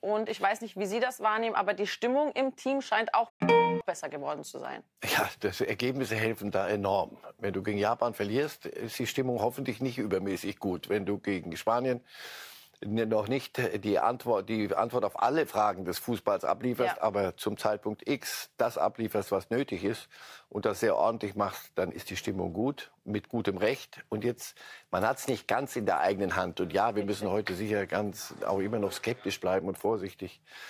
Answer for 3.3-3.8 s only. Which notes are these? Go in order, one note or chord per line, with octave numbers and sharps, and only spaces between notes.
F2
A#4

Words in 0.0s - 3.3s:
Und ich weiß nicht, wie Sie das wahrnehmen, aber die Stimmung im Team scheint auch